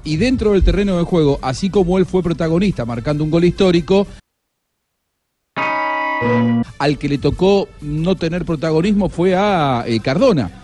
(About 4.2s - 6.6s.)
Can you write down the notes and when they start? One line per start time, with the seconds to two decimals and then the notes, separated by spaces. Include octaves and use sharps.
5.58 C#4 D#4 B5
6.21 A#2 A#3 B4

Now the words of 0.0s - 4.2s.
Y dentro del terreno de juego, así como él fue protagonista marcando un gol histórico,